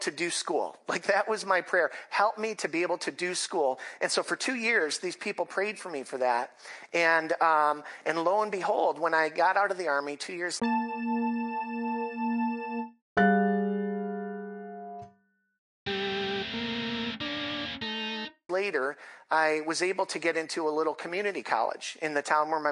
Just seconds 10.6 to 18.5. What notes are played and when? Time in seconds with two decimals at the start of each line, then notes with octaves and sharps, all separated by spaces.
10.62 A#3 A5 E7
13.17 G3 G#4 F5 F#6 A6
15.87 G3 A3 C4 G4
16.54 A#3
17.21 A#3 C#4 D4
17.82 A3 D#4